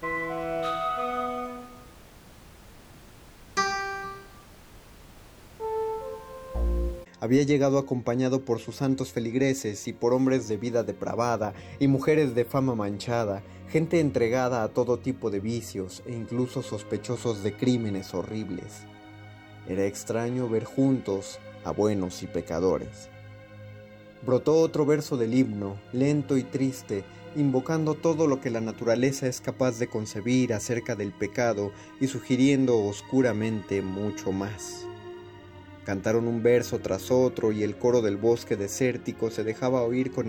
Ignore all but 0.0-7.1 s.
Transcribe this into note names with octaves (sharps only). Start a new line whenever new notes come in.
E3 C6 B6
E5 F#5
D#6
B3
G4
A4
C5
A#1